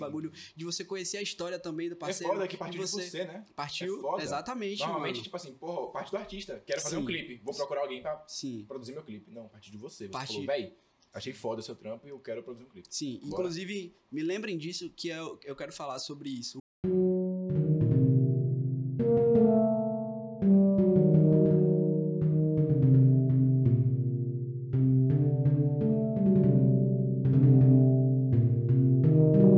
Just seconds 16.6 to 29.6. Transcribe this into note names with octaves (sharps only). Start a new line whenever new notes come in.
F#3
D3
D#3
A#2
C3
A#3
A#3
A3
G3
F#3
D#3
D#3
F#3
F#3
D#3
D#3
D3
C3
C3
C3
C3
A#2
C3
D3
D3
A3
G3
F#3
D3
C3
C3
D3
C3
C3
A#2
C3
D#3
G3
F#3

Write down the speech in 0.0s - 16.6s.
o bagulho de você conhecer a história também do parceiro. É foda que partiu de você, de você né? Partiu, é exatamente. Normalmente, mano. tipo assim, porra, parte do artista. Quero fazer Sim. um clipe, vou procurar alguém pra Sim. produzir meu clipe. Não, partiu de você. Você Parti... falou, véi, achei foda o seu trampo e eu quero produzir um clipe. Sim, Bora. inclusive, me lembrem disso que eu, eu quero falar sobre isso.